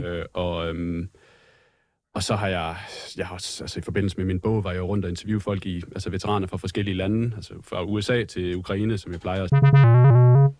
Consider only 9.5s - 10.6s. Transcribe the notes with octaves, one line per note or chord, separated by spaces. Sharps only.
C#3
C#3
C#3
A#2
B2
C#3
A#2
B2
C#3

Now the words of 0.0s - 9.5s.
Øh, og, øhm, og så har jeg, jeg har også, altså i forbindelse med min bog, var jeg rundt og interviewe folk i, altså veteraner fra forskellige lande, altså fra USA til Ukraine, som jeg plejer at